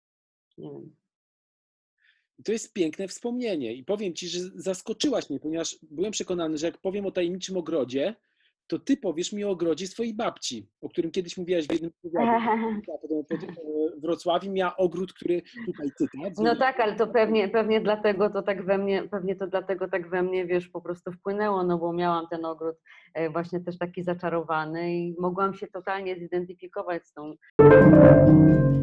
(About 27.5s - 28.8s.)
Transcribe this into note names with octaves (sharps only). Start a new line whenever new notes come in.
G1 A4
C5
F#2 D#3 C5
D5
G1 C5
F#2 D#3
F#1